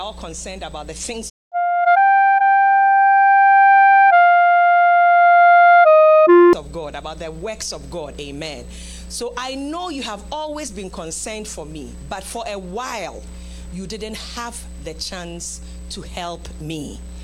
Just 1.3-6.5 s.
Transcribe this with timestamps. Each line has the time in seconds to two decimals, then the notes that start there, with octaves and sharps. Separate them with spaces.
1.54 F5
1.86 F5
1.96 G5
2.40 G5
4.12 F5
5.85 D#5
6.28 F4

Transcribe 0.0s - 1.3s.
all concerned about the things